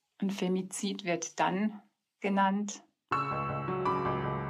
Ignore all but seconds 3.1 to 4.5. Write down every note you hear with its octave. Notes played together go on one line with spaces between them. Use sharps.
C#3 C#6 E6
C#2
C#2
F#3
C#3 B5 D6
C#2
C#2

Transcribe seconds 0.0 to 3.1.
Ein Femizid wird dann genannt